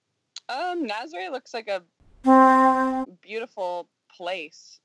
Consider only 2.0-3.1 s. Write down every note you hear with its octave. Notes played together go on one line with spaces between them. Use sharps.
C4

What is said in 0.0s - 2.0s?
Um, Nazaré looks like a